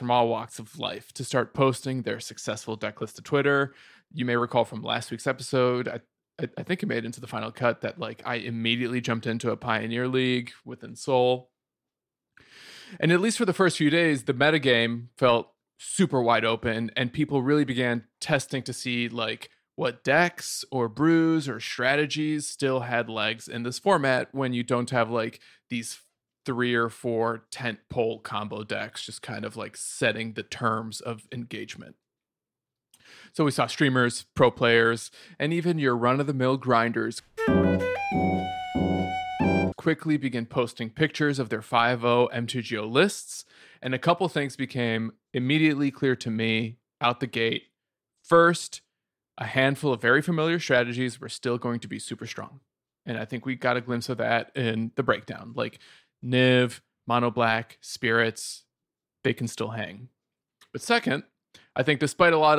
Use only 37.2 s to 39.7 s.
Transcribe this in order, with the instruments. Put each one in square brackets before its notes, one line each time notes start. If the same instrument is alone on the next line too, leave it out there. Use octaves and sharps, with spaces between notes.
[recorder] A4
[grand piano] F#2 E3 G3 [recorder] G4
[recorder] B4
B4
G5
[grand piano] F#2 E3 G3 [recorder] F#5
[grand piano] F#2 E3 G3
[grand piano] F#2 E3 G3 [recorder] G5 A5